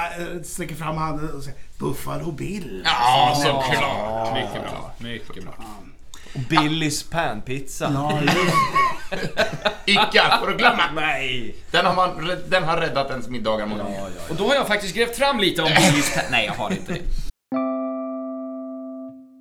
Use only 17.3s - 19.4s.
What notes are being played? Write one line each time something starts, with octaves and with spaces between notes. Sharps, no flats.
C4 E5 D6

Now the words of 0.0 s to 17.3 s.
Jag sträcker fram handen och säger Buffalo Bill. Ja, såklart. Mycket bra. Mycket bra. Och Billys panpizza. Ja, Ica, får du glömma. Nej! Den har, man, den har räddat ens middagar många gånger. Och då har jag faktiskt grävt fram lite om Billys Nej, jag har inte det.